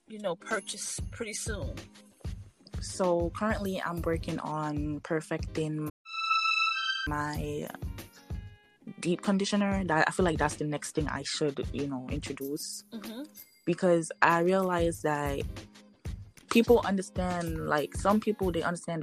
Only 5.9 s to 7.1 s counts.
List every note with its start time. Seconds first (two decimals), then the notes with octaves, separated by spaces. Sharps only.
6.04 E6
6.69 G6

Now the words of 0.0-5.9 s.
you know, purchase pretty soon? So currently, I'm working on perfecting